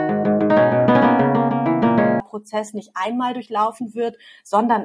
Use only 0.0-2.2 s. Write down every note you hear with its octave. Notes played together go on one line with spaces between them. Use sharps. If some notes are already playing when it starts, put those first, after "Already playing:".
Already playing: D#3 F#4
G#2
G#2
G#2
D#4
B2 C#4
B2
B2 B3
C#4
A#3 B3
C#3
A#3
A#3
E3
A#2 A#3
G#3 C#4